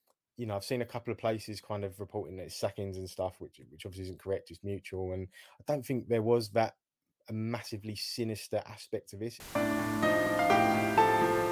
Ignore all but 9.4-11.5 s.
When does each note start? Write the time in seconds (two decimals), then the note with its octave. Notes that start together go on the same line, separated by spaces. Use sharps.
9.55 A2 D4 D5
9.79 A2
10.02 F3 D#4 D#5
10.26 F3
10.39 F5
10.50 A2 G4 G5
10.74 A2
10.97 F3 A4 A5
11.21 F3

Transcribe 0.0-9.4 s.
you know, I've seen a couple of places kind of reporting that it's sackings and stuff, which which obviously isn't correct. It's mutual, and I don't think there was that a massively sinister aspect of this.